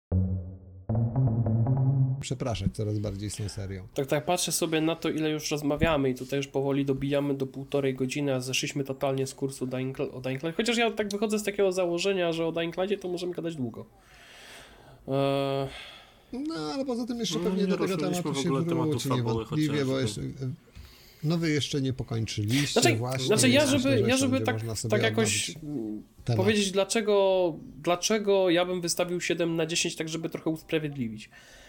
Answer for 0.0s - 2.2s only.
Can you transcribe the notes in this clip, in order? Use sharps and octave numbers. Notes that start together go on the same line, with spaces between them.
F#2
A2
A#2
C3
A2
A#2
A2
A#2
C3
C3
C#3
C3